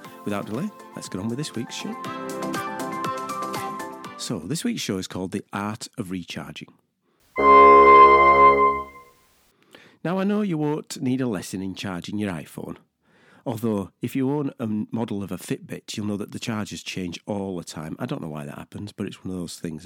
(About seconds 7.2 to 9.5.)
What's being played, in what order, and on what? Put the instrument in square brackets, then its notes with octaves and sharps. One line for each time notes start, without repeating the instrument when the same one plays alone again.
[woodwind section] C#2 C6